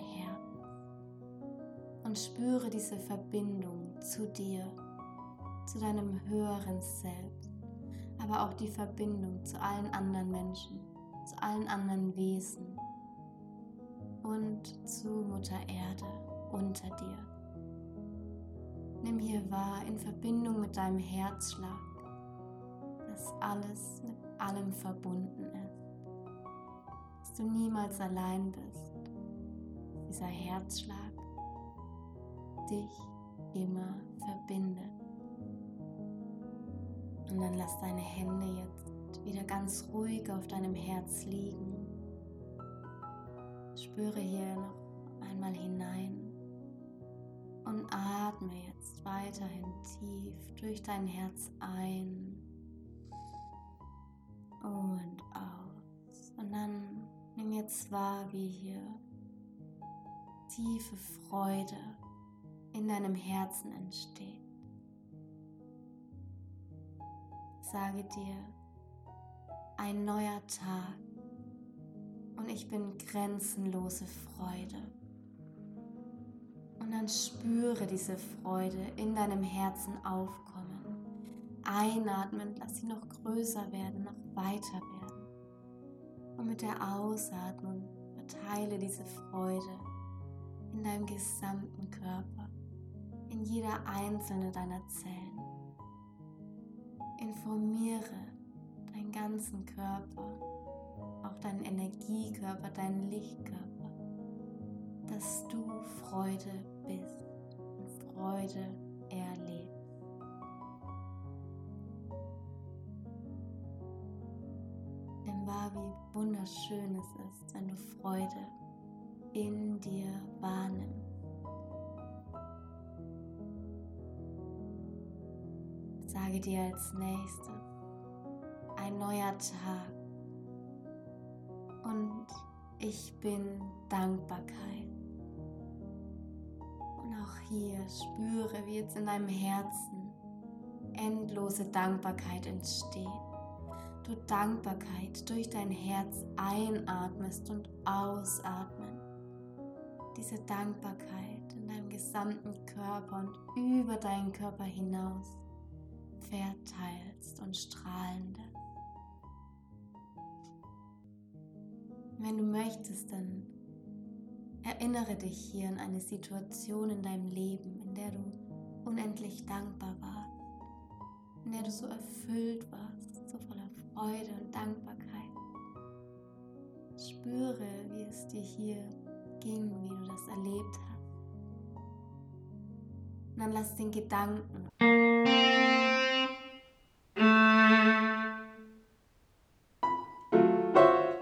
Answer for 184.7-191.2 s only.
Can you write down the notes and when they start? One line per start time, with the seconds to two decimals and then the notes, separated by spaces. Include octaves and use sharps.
184.81 A#3
185.26 C4
187.18 A3
189.83 B5
190.32 F#3 A3 F4
190.74 F4 F#4 C5 C#5 E5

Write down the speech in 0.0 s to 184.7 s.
Herz und spüre diese Verbindung zu dir, zu deinem höheren Selbst, aber auch die Verbindung zu allen anderen Menschen, zu allen anderen Wesen und zu Mutter Erde unter dir. Nimm hier wahr in Verbindung mit deinem Herzschlag, dass alles mit allem verbunden ist, dass du niemals allein bist. Dieser Herzschlag dich immer verbindet. Und dann lass deine Hände jetzt wieder ganz ruhig auf deinem Herz liegen. Spüre hier noch einmal hinein und atme jetzt weiterhin tief durch dein Herz ein und aus. Und dann nimm jetzt wahr, wie hier tiefe Freude in deinem Herzen entsteht. Sage dir, ein neuer Tag und ich bin grenzenlose Freude. Und dann spüre diese Freude in deinem Herzen aufkommen. Einatmen, lass sie noch größer werden, noch weiter werden. Und mit der Ausatmung verteile diese Freude in deinem gesamten Körper, in jeder einzelne deiner Zellen. Informiere deinen ganzen Körper, auch deinen Energiekörper, deinen Lichtkörper, dass du Freude bist und Freude erlebst. Wunderschön es ist, wenn du Freude in dir wahrnimmst. Sage dir als nächstes, ein neuer Tag und ich bin Dankbarkeit. Und auch hier spüre, wie jetzt in deinem Herzen endlose Dankbarkeit entsteht. Du Dankbarkeit durch dein Herz einatmest und ausatmen. Diese Dankbarkeit in deinem gesamten Körper und über deinen Körper hinaus verteilst und strahlend. Wenn du möchtest, dann erinnere dich hier an eine Situation in deinem Leben, in der du unendlich dankbar warst, in der du so erfüllt warst, Freude und Dankbarkeit. Spüre, wie es dir hier ging, wie du das erlebt hast. Und dann lass den Gedanken